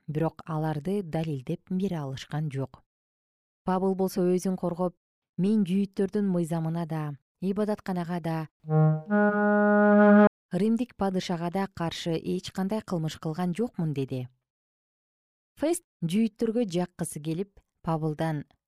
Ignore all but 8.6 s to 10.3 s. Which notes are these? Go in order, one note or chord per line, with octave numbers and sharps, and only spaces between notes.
D#3
G#3
G#3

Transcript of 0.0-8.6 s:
Бирок аларды далилдеп бере алышкан жок. Пабыл болсо өзүн коргоп мен жүйүттөрдүн мыйзамына да ибадатканага да